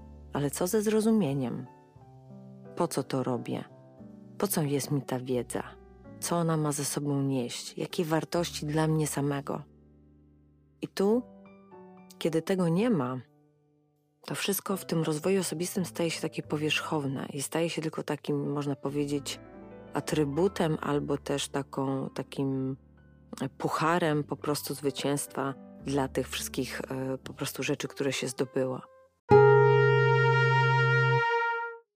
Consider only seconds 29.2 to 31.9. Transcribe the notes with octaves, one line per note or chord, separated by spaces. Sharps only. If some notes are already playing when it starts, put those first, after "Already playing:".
C3 G#4 A#4